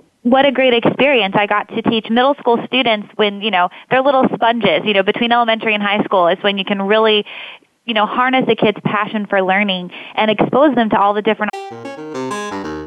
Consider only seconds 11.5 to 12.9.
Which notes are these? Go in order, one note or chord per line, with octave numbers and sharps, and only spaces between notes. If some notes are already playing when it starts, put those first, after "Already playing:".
G4
A#2
C#4
D#3
C3
G#3
G2
D#2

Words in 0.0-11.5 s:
what a great experience. I got to teach middle school students when, you know, they're little sponges, you know, between elementary and high school is when you can really you know, harness a kid's passion for learning and expose them to all the different